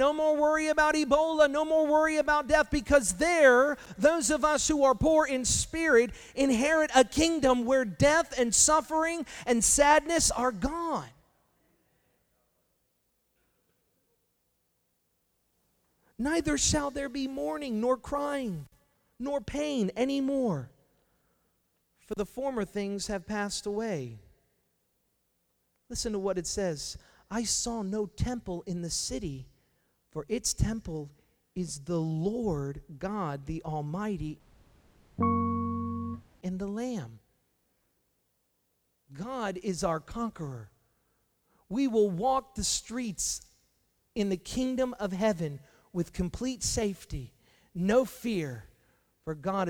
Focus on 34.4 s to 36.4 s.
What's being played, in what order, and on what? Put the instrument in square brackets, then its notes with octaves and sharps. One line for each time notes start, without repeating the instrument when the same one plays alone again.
[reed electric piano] F#2 A#3 C#6